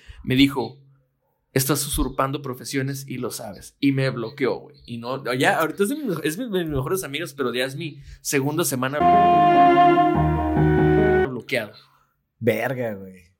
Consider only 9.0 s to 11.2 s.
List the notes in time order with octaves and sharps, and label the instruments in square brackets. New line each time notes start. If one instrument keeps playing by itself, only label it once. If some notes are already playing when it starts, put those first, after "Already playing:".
Already playing: [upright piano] F2 [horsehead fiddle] F4
[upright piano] G#3
D#3
C#4
D#3
D#3
D#2
D#3
[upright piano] D#2 [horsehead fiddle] F#4
[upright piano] D#2
G#3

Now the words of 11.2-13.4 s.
bloqueado. Verga, güey.